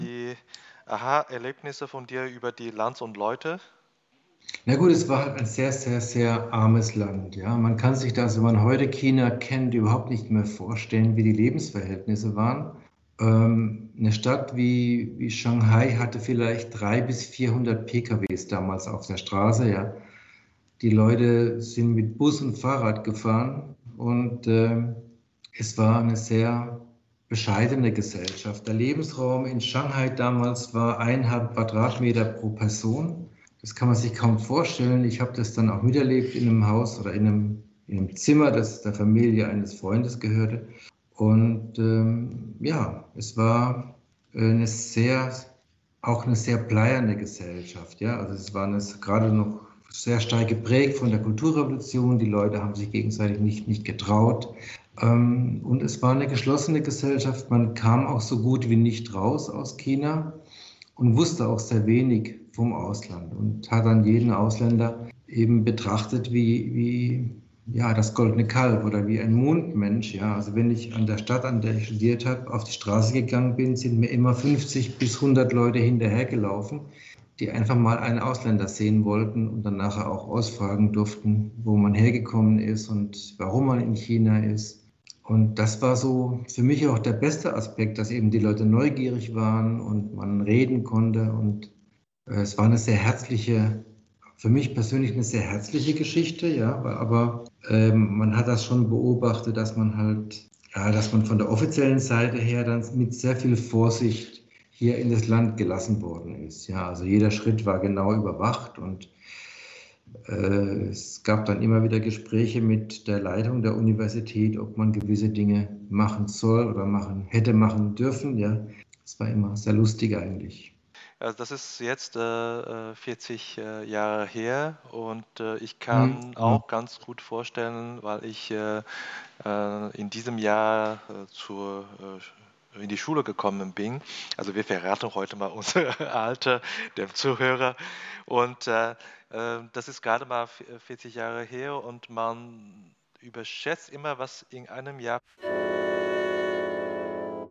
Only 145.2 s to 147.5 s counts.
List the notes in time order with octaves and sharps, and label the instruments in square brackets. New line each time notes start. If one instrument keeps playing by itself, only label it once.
[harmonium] F2 G#2 E4 [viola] F#4 [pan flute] D5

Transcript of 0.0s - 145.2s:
die Aha-Erlebnisse von dir über die Lands und Leute? Na gut, es war halt ein sehr, sehr, sehr armes Land. Ja, man kann sich das, wenn man heute China kennt, überhaupt nicht mehr vorstellen, wie die Lebensverhältnisse waren. Ähm, eine Stadt wie, wie Shanghai hatte vielleicht 300 bis 400 PKWs damals auf der Straße. Ja, die Leute sind mit Bus und Fahrrad gefahren und äh, es war eine sehr bescheidene Gesellschaft. Der Lebensraum in Shanghai damals war eineinhalb Quadratmeter pro Person. Das kann man sich kaum vorstellen. Ich habe das dann auch miterlebt in einem Haus oder in einem, in einem Zimmer, das der Familie eines Freundes gehörte. Und ähm, ja, es war eine sehr, auch eine sehr bleierne Gesellschaft. Ja, also es war eine, gerade noch sehr stark geprägt von der Kulturrevolution. Die Leute haben sich gegenseitig nicht, nicht getraut. Ähm, und es war eine geschlossene Gesellschaft. Man kam auch so gut wie nicht raus aus China und wusste auch sehr wenig vom Ausland und hat dann jeden Ausländer eben betrachtet wie, wie ja, das goldene Kalb oder wie ein Mondmensch. Ja. Also wenn ich an der Stadt, an der ich studiert habe, auf die Straße gegangen bin, sind mir immer 50 bis 100 Leute hinterhergelaufen die einfach mal einen Ausländer sehen wollten und dann nachher auch ausfragen durften, wo man hergekommen ist und warum man in China ist. Und das war so für mich auch der beste Aspekt, dass eben die Leute neugierig waren und man reden konnte. Und äh, es war eine sehr herzliche, für mich persönlich eine sehr herzliche Geschichte, ja, aber ähm, man hat das schon beobachtet, dass man halt, ja, dass man von der offiziellen Seite her dann mit sehr viel Vorsicht hier in das Land gelassen worden ist. Ja, also jeder Schritt war genau überwacht und äh, es gab dann immer wieder Gespräche mit der Leitung der Universität, ob man gewisse Dinge machen soll oder machen hätte machen dürfen. Ja, es war immer sehr lustig eigentlich. Also das ist jetzt äh, 40 äh, Jahre her und äh, ich kann mhm. auch ganz gut vorstellen, weil ich äh, äh, in diesem Jahr äh, zur in die Schule gekommen bin. Also wir verraten heute mal unser Alter dem Zuhörer. Und äh, das ist gerade mal 40 Jahre her und man überschätzt immer, was in einem Jahr